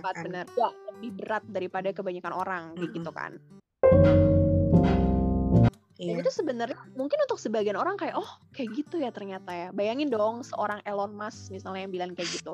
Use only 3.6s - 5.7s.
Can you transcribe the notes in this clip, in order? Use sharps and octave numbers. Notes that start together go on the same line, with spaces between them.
C5
F#1 F2 D#3 C#5
C2 C3 F3
A#2 F3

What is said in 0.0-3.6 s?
Empat, benar ya, lebih berat daripada kebanyakan orang kayak Mm-mm. gitu kan.